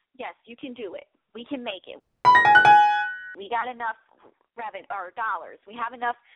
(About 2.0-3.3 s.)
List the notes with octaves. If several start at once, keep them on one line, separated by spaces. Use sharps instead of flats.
B5
A#6
G#5
F#6
G#5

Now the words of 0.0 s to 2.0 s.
yes, you can do it we can make it.